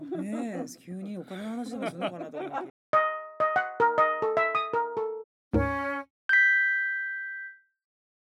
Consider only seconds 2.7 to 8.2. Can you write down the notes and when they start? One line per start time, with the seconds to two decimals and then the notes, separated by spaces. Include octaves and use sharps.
2.93 D#5
3.40 D#5
3.56 F#5
3.80 A#4
3.98 D#5
4.22 A4
4.37 E5
4.55 D#6
4.73 A#4
4.97 A4
5.53 D2 G#2 C#4 A#4
6.29 G6 B6